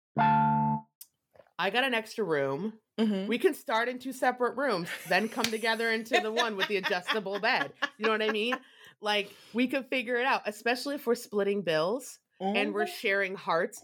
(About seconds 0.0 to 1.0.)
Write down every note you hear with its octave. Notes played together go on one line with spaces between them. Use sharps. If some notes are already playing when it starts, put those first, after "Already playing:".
D2 F5 A5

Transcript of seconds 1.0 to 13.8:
I got an extra room. Mhm. We can start in two separate rooms, then come together into the one with the adjustable bed. You know what I mean? Like we could figure it out, especially if we're splitting bills and we're sharing hearts